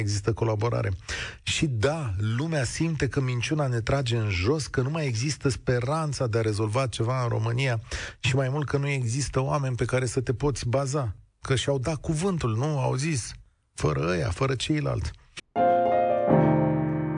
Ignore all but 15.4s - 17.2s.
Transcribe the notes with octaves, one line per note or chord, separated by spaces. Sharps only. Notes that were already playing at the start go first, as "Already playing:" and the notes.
A#2 F3 C4 F4 F5
F5
D#5
D5
F2 C3 D#3 A3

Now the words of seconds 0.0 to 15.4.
există colaborare. Și da, lumea simte că minciuna ne trage în jos, că nu mai există speranța de a rezolva ceva în România și mai mult că nu există oameni pe care să te poți baza. Că și-au dat cuvântul, nu? Au zis, fără ăia, fără ceilalți.